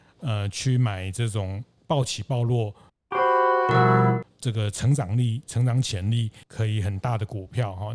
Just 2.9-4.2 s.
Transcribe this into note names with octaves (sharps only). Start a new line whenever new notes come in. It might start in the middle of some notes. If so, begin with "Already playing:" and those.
F#4 G4 C5 B5
B2 F3 G3 E4 A#4 F#5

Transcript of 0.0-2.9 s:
呃去买这种暴起暴落、